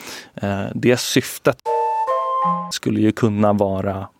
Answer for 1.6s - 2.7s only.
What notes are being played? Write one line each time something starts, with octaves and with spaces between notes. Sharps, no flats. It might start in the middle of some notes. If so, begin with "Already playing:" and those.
A#4 D5 D#5 A5
C5 E5 C6
F3 G#5